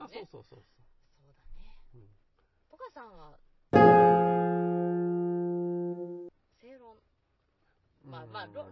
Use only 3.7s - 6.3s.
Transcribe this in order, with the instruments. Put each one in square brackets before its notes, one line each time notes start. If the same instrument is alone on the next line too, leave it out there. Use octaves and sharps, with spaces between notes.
[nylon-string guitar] F3 G#4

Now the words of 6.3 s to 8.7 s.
正論。うんまあまあろうん。